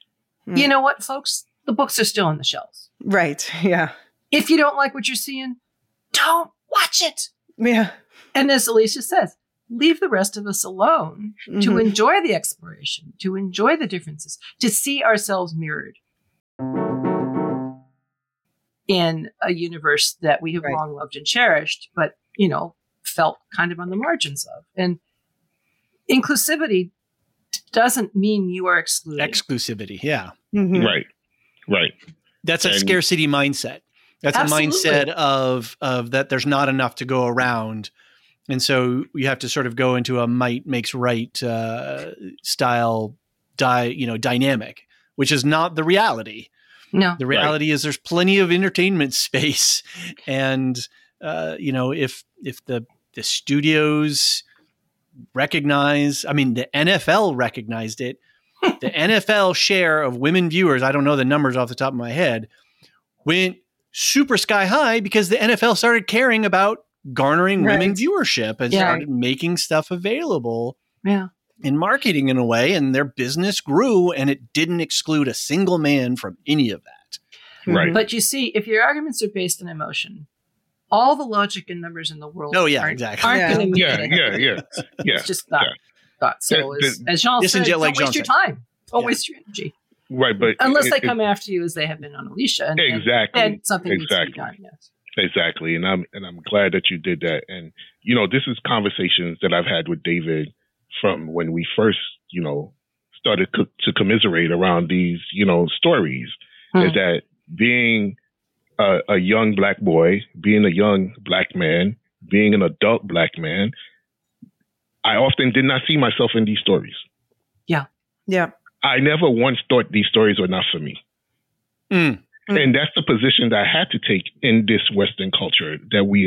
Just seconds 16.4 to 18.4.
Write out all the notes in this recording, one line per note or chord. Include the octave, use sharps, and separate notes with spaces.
C3
D#3 F#3 A3
C3
D#3 F#3 A3
C3
D#3 F#3 A3
C3